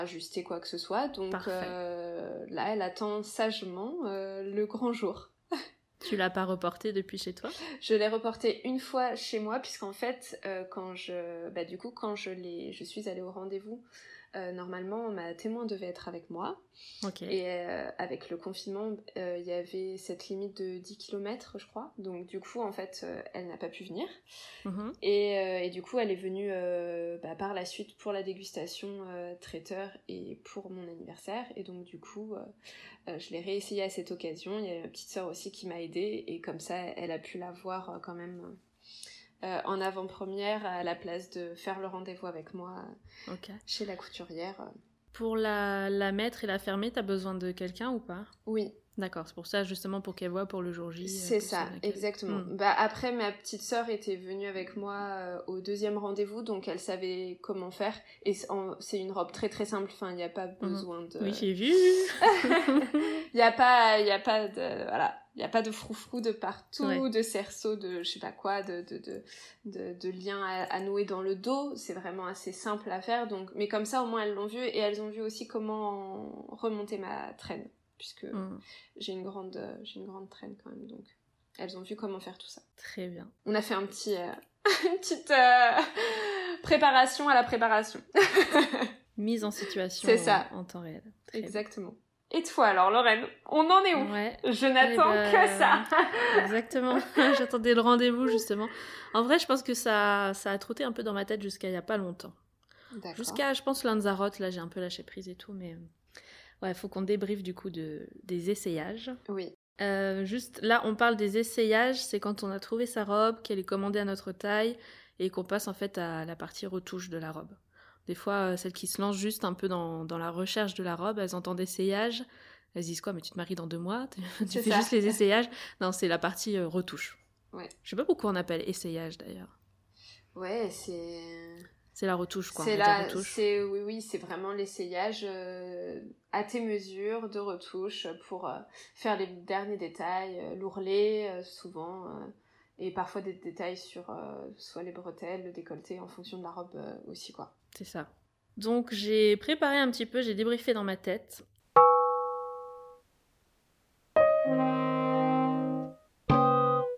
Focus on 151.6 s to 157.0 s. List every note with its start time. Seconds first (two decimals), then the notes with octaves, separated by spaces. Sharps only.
151.76 B4 G#5 C#6 E6
154.16 C#5 D#5
154.47 D#3 C4
156.30 C#3 A#3 C#4 B4 C5 G5 D#6